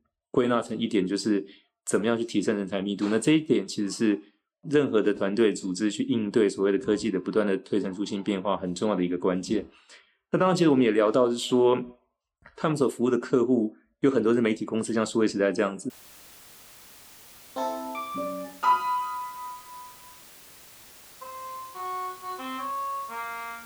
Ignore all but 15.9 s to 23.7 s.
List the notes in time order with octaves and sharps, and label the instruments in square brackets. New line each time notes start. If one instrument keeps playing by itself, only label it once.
[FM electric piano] C4 E4 A4
D6
[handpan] F#3 C#4 D5
[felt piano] B5 D#6 F6
[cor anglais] C5
F#4
F#4
C4
C#5
A#3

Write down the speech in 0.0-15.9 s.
归纳成一点就是怎么样去提升人才密度。那这一点其实是。任何的团队组织去应对所谓的科技的不断的推陈出新变化，很重要的一个关键。那当然，其实我们也聊到是说，他们所服务的客户有很多是媒体公司，像数位时代这样子。